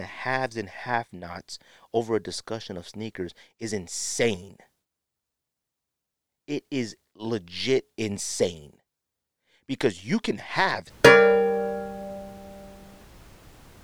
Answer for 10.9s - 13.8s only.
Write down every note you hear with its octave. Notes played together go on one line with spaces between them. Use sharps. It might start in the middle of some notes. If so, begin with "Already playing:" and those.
G3 A#4 C#5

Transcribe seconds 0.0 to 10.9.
haves and have-nots over a discussion of sneakers is insane. It is legit insane. Because you can have